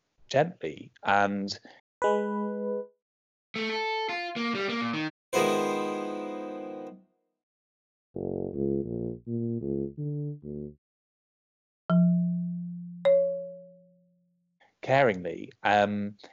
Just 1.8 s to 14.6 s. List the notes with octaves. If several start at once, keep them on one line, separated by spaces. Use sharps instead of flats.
G#3 B4
A3
A4
F4
A#3
G3
A#3
A#2
D#3
D#3 F3 G#3 B3 E4 C5
F#1
C#2
A#1
A#2
C#2
D3
D2
F3
C#5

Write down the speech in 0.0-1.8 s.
gently and